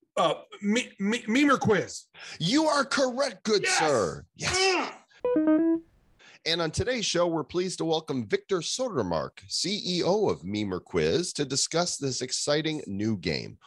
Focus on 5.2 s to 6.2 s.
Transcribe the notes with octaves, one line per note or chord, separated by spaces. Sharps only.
B4
D#4
D#4
E4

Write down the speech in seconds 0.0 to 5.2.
uh, me, me, Mimir quiz. You are correct, good Yes! sir. Yes.